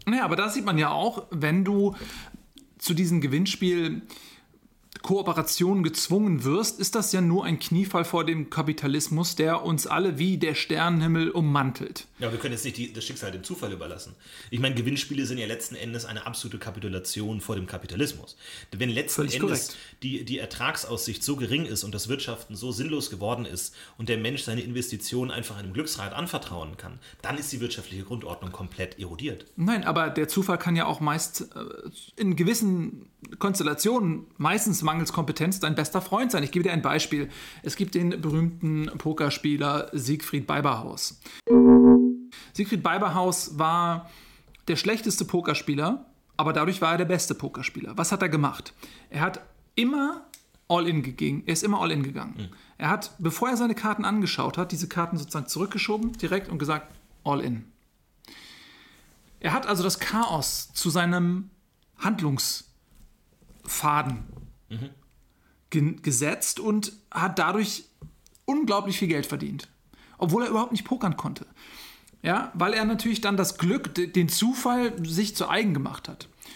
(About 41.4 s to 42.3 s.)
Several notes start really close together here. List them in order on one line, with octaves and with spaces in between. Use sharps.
A#4 B3 G4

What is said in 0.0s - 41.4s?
Naja, aber da sieht man ja auch, wenn du zu diesem Gewinnspiel Kooperation gezwungen wirst, ist das ja nur ein Kniefall vor dem Kapitalismus, der uns alle wie der Sternenhimmel ummantelt. Ja, wir können jetzt nicht die, das Schicksal dem Zufall überlassen. Ich meine, Gewinnspiele sind ja letzten Endes eine absolute Kapitulation vor dem Kapitalismus. Wenn letzten Völlig Endes die, die Ertragsaussicht so gering ist und das Wirtschaften so sinnlos geworden ist und der Mensch seine Investitionen einfach einem Glücksrad anvertrauen kann, dann ist die wirtschaftliche Grundordnung komplett erodiert. Nein, aber der Zufall kann ja auch meist äh, in gewissen Konstellationen meistens mangels Kompetenz dein bester Freund sein. Ich gebe dir ein Beispiel. Es gibt den berühmten Pokerspieler Siegfried Beiberhaus.